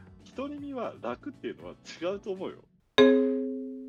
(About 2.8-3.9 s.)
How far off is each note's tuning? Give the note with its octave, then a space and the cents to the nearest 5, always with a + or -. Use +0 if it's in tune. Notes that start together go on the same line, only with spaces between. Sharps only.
C4 -10 G#4 +15 C#5 -35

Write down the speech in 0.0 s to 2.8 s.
独り身は楽っていうのは違うと思うよ。